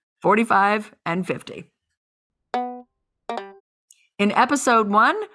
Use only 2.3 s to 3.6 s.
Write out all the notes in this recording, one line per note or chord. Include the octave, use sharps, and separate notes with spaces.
B3
A#3
G3